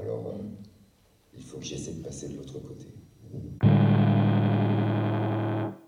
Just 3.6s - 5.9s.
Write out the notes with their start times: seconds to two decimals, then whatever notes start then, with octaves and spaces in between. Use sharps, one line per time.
3.63 A2 D3 G3 G#3